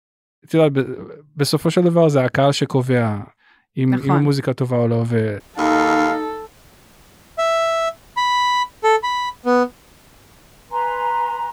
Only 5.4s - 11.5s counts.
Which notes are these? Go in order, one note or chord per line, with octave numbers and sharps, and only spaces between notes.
D#2 D#4 A4 F5
E5
B5
A4
B5
B3
B4 G#5 A#5 C6